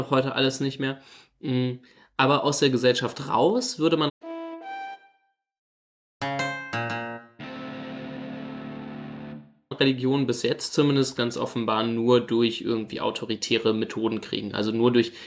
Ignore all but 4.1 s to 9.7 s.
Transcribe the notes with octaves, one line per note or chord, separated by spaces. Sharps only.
E4
G5
C#3
C5
A#2
A#2
D2 C4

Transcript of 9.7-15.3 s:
Religion bis jetzt zumindest ganz offenbar nur durch irgendwie autoritäre Methoden kriegen. Also nur durch